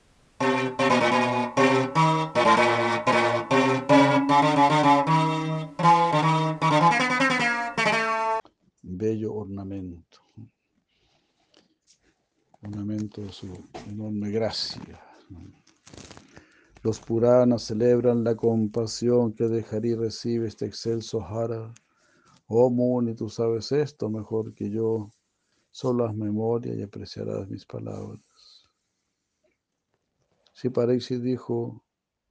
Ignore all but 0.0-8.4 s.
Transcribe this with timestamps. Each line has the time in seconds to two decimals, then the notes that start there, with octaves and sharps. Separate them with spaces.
0.40 B2
0.79 B2
0.90 A#2
1.01 A2
1.12 A#2
1.57 B2
1.95 D#3
2.35 A2
2.45 G#2
2.57 A2
3.07 A#2
3.12 A2
3.51 B2
3.89 C3
4.29 C#3
4.42 D3
4.56 C#3
4.70 D3
4.83 C#3
5.07 D#3
5.79 F3
5.83 E3
6.12 D3
6.22 D#3
6.62 D#3
6.71 D3
6.81 E3
6.91 A#3
6.99 B3
7.10 B3
7.20 C4
7.30 B3
7.39 A#3
7.78 A3
7.85 G#3
7.92 A3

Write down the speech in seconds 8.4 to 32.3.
bello ornamento. Ornamento de su enorme gracia. Los Puranas celebran la compasión que de Hari recibe este excelso Hara. Oh Muni, tú sabes esto mejor que yo. Solo haz memoria y apreciarás mis palabras. Si Pariksi dijo,